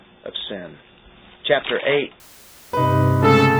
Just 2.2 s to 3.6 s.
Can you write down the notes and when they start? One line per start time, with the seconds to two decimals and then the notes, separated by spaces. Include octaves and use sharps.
2.73 G2 C3 D#4 B4
3.22 C#3 A3 A4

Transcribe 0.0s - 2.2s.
of sin. Chapter 8,